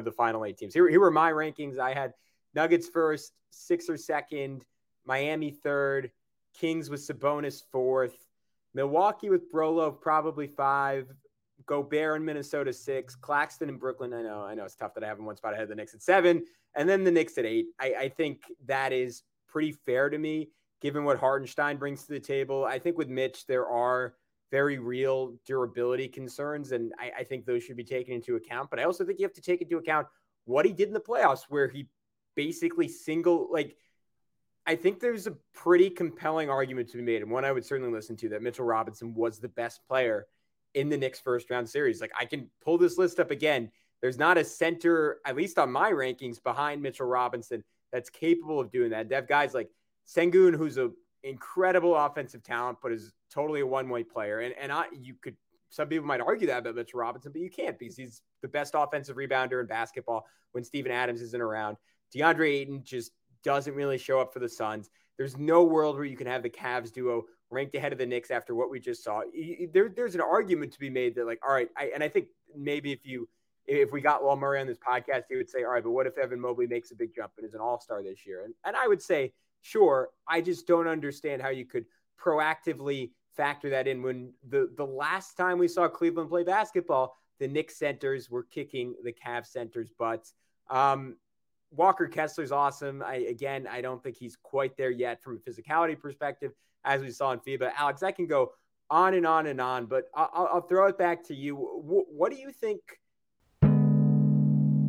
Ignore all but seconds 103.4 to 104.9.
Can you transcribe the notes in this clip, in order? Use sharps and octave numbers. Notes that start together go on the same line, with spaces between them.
D3 G#3 A3 B3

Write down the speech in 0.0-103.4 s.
the final eight teams. Here, here were my rankings. I had Nuggets first, Sixers second, Miami third, Kings with Sabonis fourth, Milwaukee with Brolo probably five, Gobert in Minnesota six, Claxton in Brooklyn. I know, I know it's tough that I have them one spot ahead of the Knicks at seven, and then the Knicks at eight. I, I think that is pretty fair to me, given what Hartenstein brings to the table. I think with Mitch, there are very real durability concerns, and I, I think those should be taken into account. But I also think you have to take into account what he did in the playoffs, where he basically single like. I think there's a pretty compelling argument to be made, and one I would certainly listen to that Mitchell Robinson was the best player in the Knicks first round series. Like I can pull this list up again. There's not a center, at least on my rankings, behind Mitchell Robinson that's capable of doing that. They have guys like Sengun, who's an incredible offensive talent, but is totally a one way player. And and I you could some people might argue that about Mitchell Robinson, but you can't because he's the best offensive rebounder in basketball when Steven Adams isn't around. DeAndre Ayton just doesn't really show up for the Suns. There's no world where you can have the Cavs duo ranked ahead of the Knicks after what we just saw. There, there's an argument to be made that, like, all right, I, and I think maybe if you if we got Law Murray on this podcast, he would say, all right, but what if Evan Mobley makes a big jump and is an all star this year? And, and I would say, sure. I just don't understand how you could proactively factor that in when the, the last time we saw Cleveland play basketball, the Knicks centers were kicking the Cavs centers' butts. Um, Walker Kessler's awesome. I again, I don't think he's quite there yet from a physicality perspective, as we saw in FIBA. Alex, I can go on and on and on, but I'll, I'll throw it back to you. what do you think